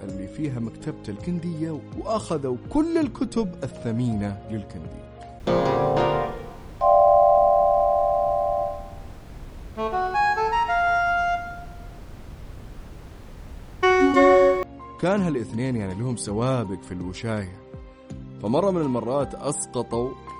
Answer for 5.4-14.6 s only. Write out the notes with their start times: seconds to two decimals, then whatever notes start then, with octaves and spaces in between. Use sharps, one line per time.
5.47 A#2 C#3 F3 C4
5.65 D3 G3
5.97 A#3 B3 D4 F4 G4 A#4
6.81 D5 E5 F5 G5 C6
9.77 A3
9.92 F#4
10.14 G#5
10.37 A4
10.52 A#5
10.69 F5
13.83 F#4
14.01 C#4
14.16 F#4 C#5